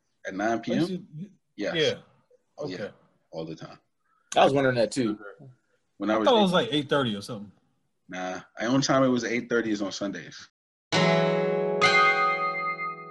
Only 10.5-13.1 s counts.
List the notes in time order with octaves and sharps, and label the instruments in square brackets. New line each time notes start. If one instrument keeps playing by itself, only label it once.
[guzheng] E3 F#3 G#3
[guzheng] C#5 F#5 G5 [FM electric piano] D#6 C7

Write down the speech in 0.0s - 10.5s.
at nine p.m. Yes. Yeah. Okay. Yeah, all the time. I was wondering that too. When I I was, thought it was like eight thirty or something. Nah, the only time it was eight thirty is on Sundays.